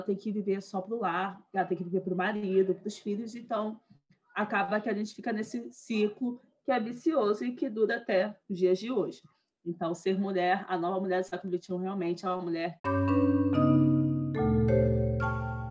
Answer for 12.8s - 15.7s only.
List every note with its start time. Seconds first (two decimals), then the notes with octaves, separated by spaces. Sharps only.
12.84 G2 C#4 C#5 B5 D6 G6
13.08 C#4 D4 B4
13.53 C#3 B3 D#4 D#5 D#6
14.35 D2 A#2 A3 A4
14.68 G4 C5 C#5
15.20 G5 A5 C#6 F6